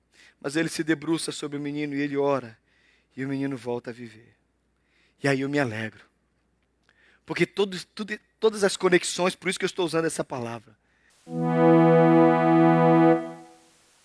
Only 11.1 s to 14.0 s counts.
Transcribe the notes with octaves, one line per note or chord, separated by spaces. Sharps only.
E3 B3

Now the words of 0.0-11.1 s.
Mas ele se debruça sobre o menino e ele ora, e o menino volta a viver. E aí eu me alegro. Porque tudo, tudo, todas as conexões, por isso que eu estou usando essa palavra.